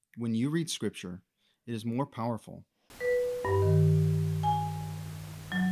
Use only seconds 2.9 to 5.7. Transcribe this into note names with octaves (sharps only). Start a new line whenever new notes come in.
B4
G2
D#3
G#5
F#3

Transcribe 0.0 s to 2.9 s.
when you read scripture, it is more powerful